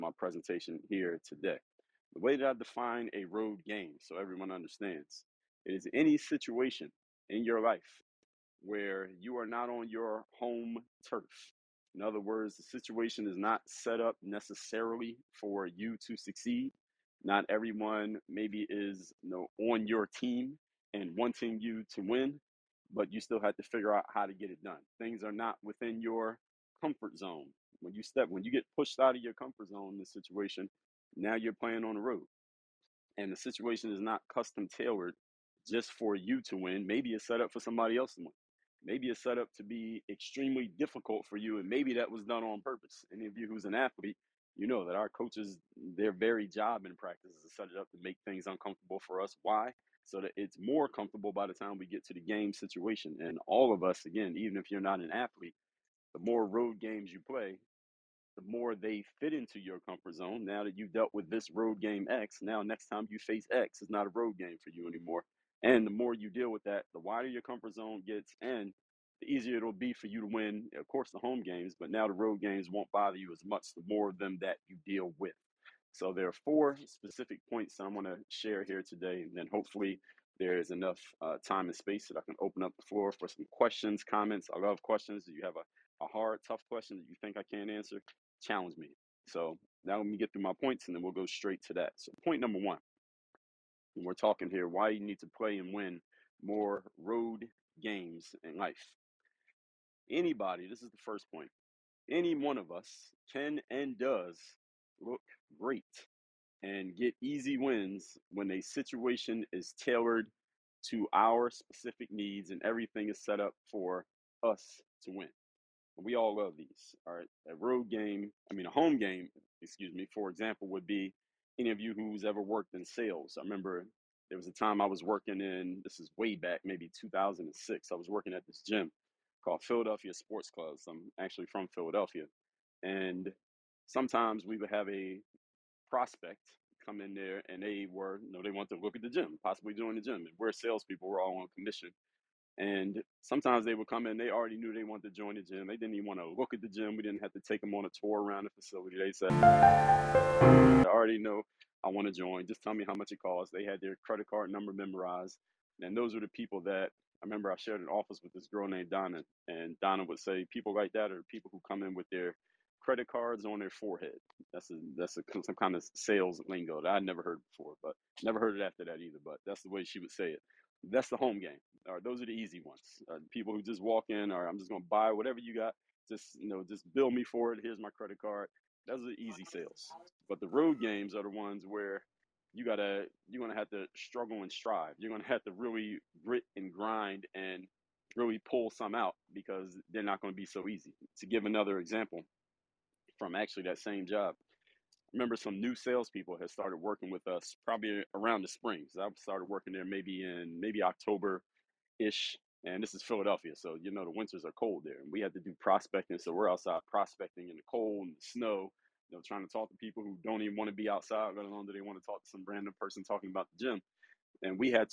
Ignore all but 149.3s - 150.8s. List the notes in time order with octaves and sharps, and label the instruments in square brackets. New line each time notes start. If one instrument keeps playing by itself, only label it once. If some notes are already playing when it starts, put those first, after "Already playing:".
Already playing: [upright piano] D3 F3 A3
[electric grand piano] F5
G5
G5
C5
[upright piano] D2 C3 D#3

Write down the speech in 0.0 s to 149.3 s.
my presentation here today. The way that I define a road game, so everyone understands, it is any situation in your life where you are not on your home turf. In other words, the situation is not set up necessarily for you to succeed. Not everyone maybe is you know on your team and wanting you to win, but you still have to figure out how to get it done. Things are not within your comfort zone. When you step when you get pushed out of your comfort zone in this situation, now you're playing on the road and the situation is not custom tailored just for you to win. Maybe it's set up for somebody else to win. Maybe it's set up to be extremely difficult for you, and maybe that was done on purpose. Any of you who's an athlete, you know that our coaches, their very job in practice is to set it up to make things uncomfortable for us. Why? So that it's more comfortable by the time we get to the game situation. And all of us, again, even if you're not an athlete, the more road games you play, the more they fit into your comfort zone. Now that you've dealt with this road game X, now next time you face X, it's not a road game for you anymore. And the more you deal with that, the wider your comfort zone gets, and the easier it'll be for you to win, of course, the home games, but now the road games won't bother you as much the more of them that you deal with. So there are four specific points that I'm going to share here today, and then hopefully there is enough uh, time and space that I can open up the floor for some questions, comments. I love questions. Do you have a, a hard, tough question that you think I can't answer? Challenge me. So now let me get through my points and then we'll go straight to that. So point number one, and we're talking here why you need to play and win more road games in life. Anybody, this is the first point, any one of us can and does look great and get easy wins when a situation is tailored to our specific needs and everything is set up for us to win. We all love these. All right. A road game, I mean, a home game, excuse me, for example, would be any of you who's ever worked in sales. I remember there was a time I was working in, this is way back, maybe 2006. I was working at this gym called Philadelphia Sports Clubs. I'm actually from Philadelphia. And sometimes we would have a prospect come in there and they were, you know, they want to look at the gym, possibly join the gym. And we're salespeople, we're all on commission. And sometimes they would come in, they already knew they wanted to join the gym. They didn't even want to look at the gym. We didn't have to take them on a tour around the facility. They said,